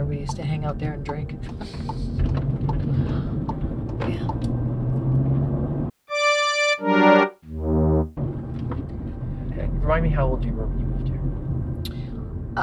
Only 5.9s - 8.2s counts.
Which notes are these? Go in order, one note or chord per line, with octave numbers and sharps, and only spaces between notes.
D5 D6
F#3 G3 D4 A#4
D#2